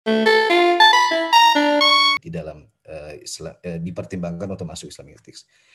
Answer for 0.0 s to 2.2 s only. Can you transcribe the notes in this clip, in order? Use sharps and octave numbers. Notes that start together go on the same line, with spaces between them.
A3
A4
F4
A5
B5
E4
A#5
D4
C#6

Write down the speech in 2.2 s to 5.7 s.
di dalam uh, Islam, uh, dipertimbangkan untuk masuk Islamic ethics.